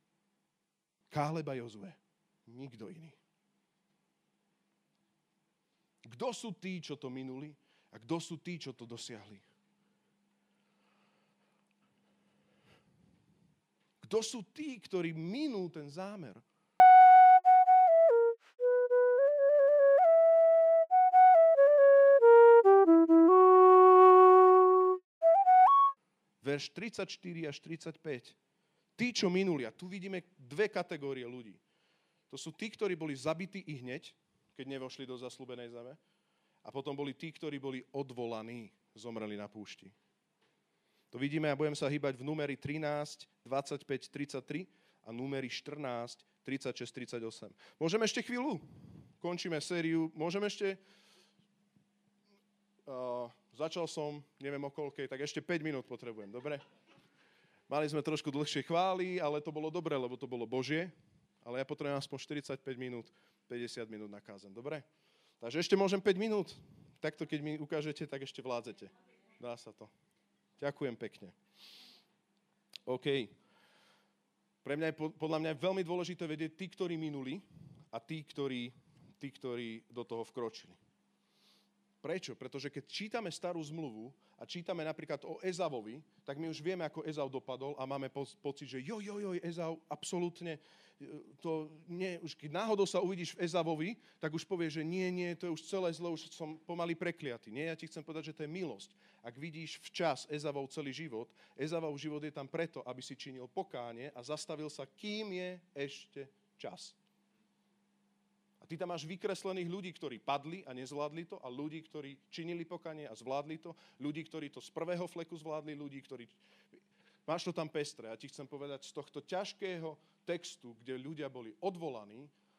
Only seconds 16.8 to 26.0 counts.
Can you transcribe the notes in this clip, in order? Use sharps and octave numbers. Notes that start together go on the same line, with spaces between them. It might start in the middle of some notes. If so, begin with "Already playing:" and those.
Already playing: F#5
F#5
F#5
E5
A#4
B4
B4
C#5
D5
C#5
D5
C#5
D5
C#5
F#5
E5
F#5
F#5
E5
C#5
D5
C#5
A#4
G4
E4
E4
F#4
E5
G5
F#5
C#6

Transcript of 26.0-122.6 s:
Verš 34 až 35. Tí, čo minuli, a tu vidíme dve kategórie ľudí. To sú tí, ktorí boli zabití i hneď, keď nevošli do zaslúbenej zeme. A potom boli tí, ktorí boli odvolaní, zomreli na púšti. To vidíme a budem sa hýbať v numeri 13, 25, 33 a numeri 14, 36, 38. Môžeme ešte chvíľu? Končíme sériu. Môžeme ešte... Uh, začal som, neviem o koľkej, tak ešte 5 minút potrebujem, dobre? Mali sme trošku dlhšie chvály, ale to bolo dobre, lebo to bolo Božie. Ale ja potrebujem aspoň 45 minút, 50 minút na kázen, dobre? Takže ešte môžem 5 minút. Takto, keď mi ukážete, tak ešte vládzete. Dá sa to. Ďakujem pekne. OK. Pre mňa je, podľa mňa je veľmi dôležité vedieť tí, ktorí minuli a tí, ktorí, tí, ktorí do toho vkročili. Prečo? Pretože keď čítame starú zmluvu a čítame napríklad o Ezavovi, tak my už vieme, ako Ezav dopadol a máme po, pocit, že jo, jo, jo, Ezav, absolútne, e, to nie, už keď náhodou sa uvidíš v Ezavovi, tak už povieš, že nie, nie, to je už celé zlo, už som pomaly prekliatý. Nie, ja ti chcem povedať, že to je milosť. Ak vidíš včas Ezavov celý život, Ezavov život je tam preto, aby si činil pokánie a zastavil sa, kým je ešte čas. Ty tam máš vykreslených ľudí, ktorí padli a nezvládli to a ľudí, ktorí činili pokanie a zvládli to, ľudí, ktorí to z prvého fleku zvládli, ľudí, ktorí... Máš to tam pestré. Ja ti chcem povedať, z tohto ťažkého textu, kde ľudia boli odvolaní,